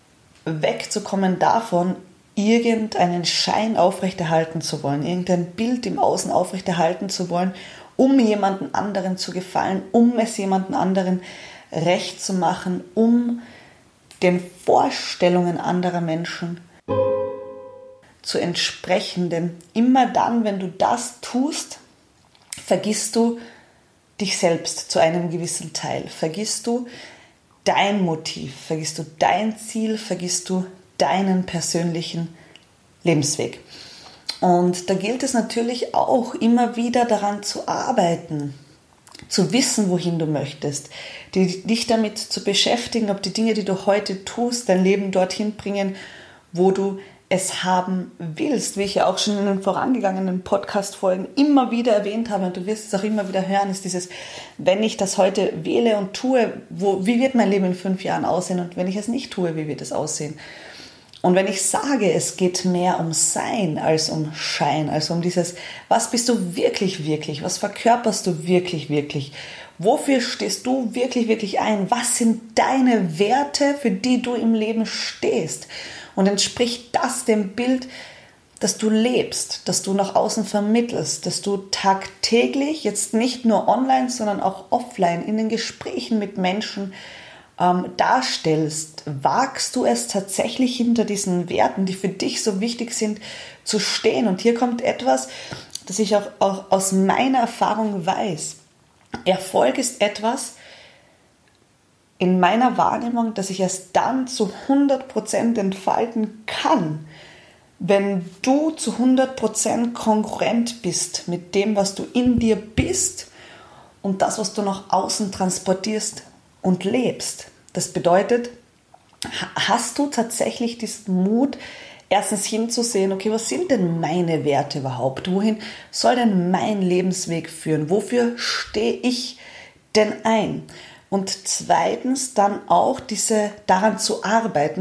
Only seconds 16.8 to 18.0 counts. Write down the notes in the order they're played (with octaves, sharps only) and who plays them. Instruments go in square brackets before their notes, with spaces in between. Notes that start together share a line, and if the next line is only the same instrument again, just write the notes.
[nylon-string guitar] G#4 B4 C5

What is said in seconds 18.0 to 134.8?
zu entsprechen. Denn immer dann, wenn du das tust, vergisst du dich selbst zu einem gewissen Teil. Vergisst du dein Motiv, vergisst du dein Ziel, vergisst du deinen persönlichen Lebensweg. Und da gilt es natürlich auch immer wieder daran zu arbeiten, zu wissen, wohin du möchtest, dich damit zu beschäftigen, ob die Dinge, die du heute tust, dein Leben dorthin bringen, wo du es haben willst, wie ich ja auch schon in den vorangegangenen Podcast-Folgen immer wieder erwähnt habe, und du wirst es auch immer wieder hören, ist dieses, wenn ich das heute wähle und tue, wo, wie wird mein Leben in fünf Jahren aussehen? Und wenn ich es nicht tue, wie wird es aussehen? Und wenn ich sage, es geht mehr um Sein als um Schein, also um dieses, was bist du wirklich, wirklich, was verkörperst du wirklich, wirklich, wofür stehst du wirklich, wirklich ein, was sind deine Werte, für die du im Leben stehst und entspricht das dem Bild, das du lebst, das du nach außen vermittelst, dass du tagtäglich, jetzt nicht nur online, sondern auch offline in den Gesprächen mit Menschen, ähm, darstellst, wagst du es tatsächlich hinter diesen Werten, die für dich so wichtig sind, zu stehen. Und hier kommt etwas, das ich auch, auch aus meiner Erfahrung weiß. Erfolg ist etwas in meiner Wahrnehmung, dass ich es dann zu 100% entfalten kann, wenn du zu 100% konkurrent bist mit dem, was du in dir bist und das, was du nach außen transportierst und lebst. Das bedeutet, hast du tatsächlich diesen Mut, erstens hinzusehen, okay, was sind denn meine Werte überhaupt? Wohin soll denn mein Lebensweg führen? Wofür stehe ich denn ein? Und zweitens dann auch diese daran zu arbeiten.